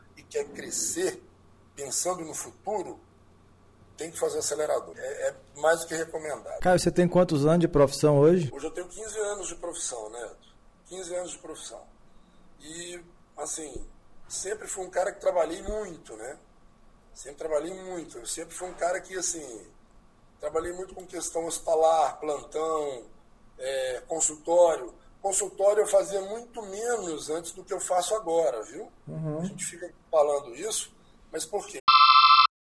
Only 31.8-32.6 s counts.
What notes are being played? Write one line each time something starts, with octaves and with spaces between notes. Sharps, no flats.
C6 D6 E6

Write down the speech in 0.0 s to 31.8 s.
e quer crescer pensando no futuro, tem que fazer acelerador. É, é, mais do que recomendado. Caio, você tem quantos anos de profissão hoje? Hoje eu tenho 15 anos de profissão, né? 15 anos de profissão. E, assim, sempre fui um cara que trabalhei muito, né? Sempre trabalhei muito. Eu sempre fui um cara que, assim, trabalhei muito com questão hospitalar, plantão, é, consultório. Consultório eu fazia muito menos antes do que eu faço agora, viu? Uhum. A gente fica falando isso, mas por quê?